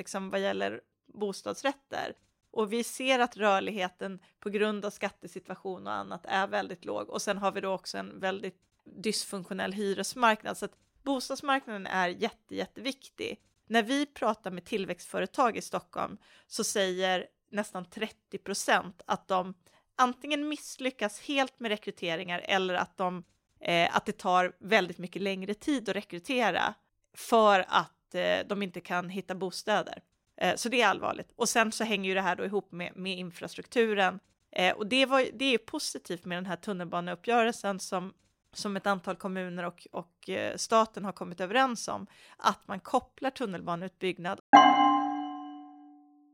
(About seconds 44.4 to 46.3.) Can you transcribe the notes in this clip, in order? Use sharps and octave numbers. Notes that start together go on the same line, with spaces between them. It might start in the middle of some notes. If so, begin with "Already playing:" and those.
D4 F#5 C6